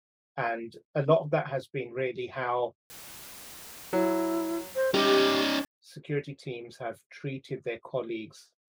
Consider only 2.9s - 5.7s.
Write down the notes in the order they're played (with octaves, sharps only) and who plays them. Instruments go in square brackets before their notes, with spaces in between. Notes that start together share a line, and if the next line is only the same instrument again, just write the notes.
[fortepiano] F#3 [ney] E4
[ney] C5
[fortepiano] G3 [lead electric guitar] C#4 D#4 [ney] G4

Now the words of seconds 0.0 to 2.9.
And a lot of that has been really how